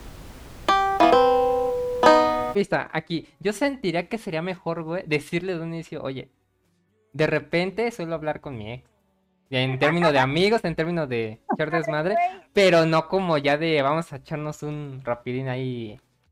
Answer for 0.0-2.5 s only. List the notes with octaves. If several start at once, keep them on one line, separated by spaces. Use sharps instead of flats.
G4
E3 B3 F5
C4 B4
B3 D#4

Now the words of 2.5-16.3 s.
vista, aquí, yo sentiría que sería mejor, güey, decirle de un inicio, oye, de repente suelo hablar con mi ex. En términos de amigos, en términos de echar desmadre, pero no como ya de vamos a echarnos un rapidín ahí.